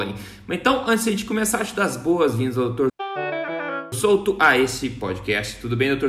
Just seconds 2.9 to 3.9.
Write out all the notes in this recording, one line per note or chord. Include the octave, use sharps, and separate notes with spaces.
G4
D3 F#4
E4
D4
E3 E4
D4
C#4